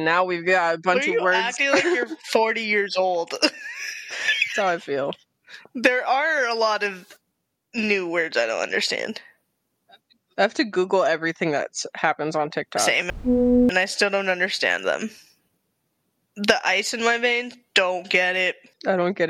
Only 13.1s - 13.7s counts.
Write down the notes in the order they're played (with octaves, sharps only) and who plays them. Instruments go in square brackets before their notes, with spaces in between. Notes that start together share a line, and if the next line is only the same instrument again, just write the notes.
[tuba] B3